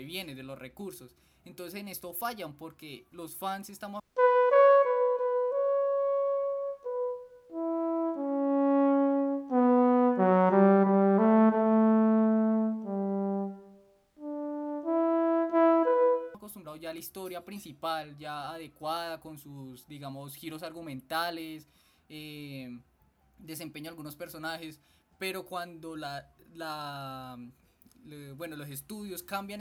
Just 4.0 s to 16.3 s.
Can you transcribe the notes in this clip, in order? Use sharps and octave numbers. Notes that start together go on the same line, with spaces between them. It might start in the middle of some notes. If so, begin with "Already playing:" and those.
B4
C#5
B4
B4
C#5
B4
E4
C#4
B3
F#3
G3
G3
A3
A3
G3
D4
E4
E4
B4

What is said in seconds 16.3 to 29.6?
acostumbrados ya a la historia principal, ya adecuada con sus, digamos, giros argumentales, eh, desempeño de algunos personajes, pero cuando la, la bueno, los estudios cambian